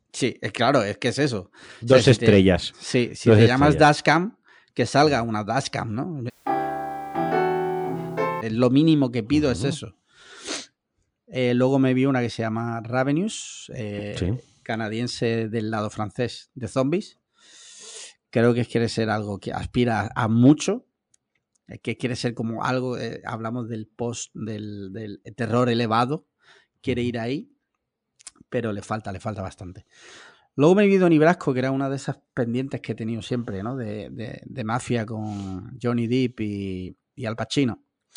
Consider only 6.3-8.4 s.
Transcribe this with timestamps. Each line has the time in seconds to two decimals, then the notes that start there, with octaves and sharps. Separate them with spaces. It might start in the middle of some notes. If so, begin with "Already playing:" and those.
6.46 D2 D3 E4 G4
7.15 E2 D3 E4 G4
7.32 F#4 A4
7.84 D2 C3 E3
8.17 A4 C5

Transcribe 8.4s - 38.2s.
Lo mínimo que pido es eso. Eh, luego me vi una que se llama Ravenous, eh, Sí. canadiense del lado francés de zombies. Creo que quiere ser algo que aspira a mucho, eh, que quiere ser como algo, eh, hablamos del post, del, del terror elevado, quiere ir ahí, pero le falta, le falta bastante. Luego me he visto Brasco, que era una de esas pendientes que he tenido siempre, ¿no? De, de- de mafia con Johnny Depp y, y Al Pacino.